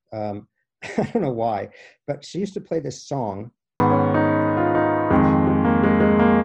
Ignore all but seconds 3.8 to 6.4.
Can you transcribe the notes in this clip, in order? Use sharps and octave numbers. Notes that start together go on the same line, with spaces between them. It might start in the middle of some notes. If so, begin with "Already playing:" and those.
Already playing: G#2 D#3 B3
C#4
D#4
F4
D#4
F2 D#3 G#3
G#3
A#3
G#3
G#3
A#3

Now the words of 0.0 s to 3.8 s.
Um, I don't know why, but she used to play this song